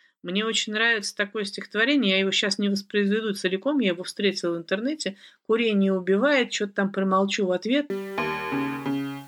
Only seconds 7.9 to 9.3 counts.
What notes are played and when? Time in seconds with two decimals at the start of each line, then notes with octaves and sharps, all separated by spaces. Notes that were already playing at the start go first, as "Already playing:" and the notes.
Already playing: G3
8.18 D#2
8.52 C#3
8.85 C#3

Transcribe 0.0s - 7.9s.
Мне очень нравится такое стихотворение, я его сейчас не воспроизведу целиком, я его встретила в интернете. Курение убивает, что-то там промолчу в ответ.